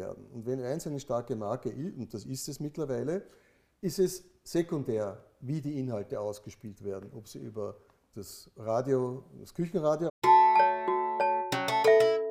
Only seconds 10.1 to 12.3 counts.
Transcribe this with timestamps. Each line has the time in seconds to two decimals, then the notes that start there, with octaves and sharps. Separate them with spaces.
10.24 A3 F#4
10.56 C#5 A5
10.88 F#4
11.20 C#5 A5
11.52 F#3 C#4
11.68 A3
11.84 B3 A4 E5
12.00 E4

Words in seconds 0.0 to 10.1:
werden. Und wenn Ö1 eine starke Marke ist, und das ist es mittlerweile, ist es sekundär, wie die Inhalte ausgespielt werden. Ob sie über das Radio, das Küchenradio